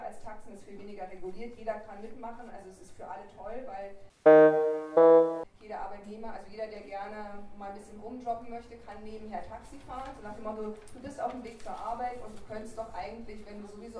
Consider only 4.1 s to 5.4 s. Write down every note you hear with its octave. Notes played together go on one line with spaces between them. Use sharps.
D#3
E3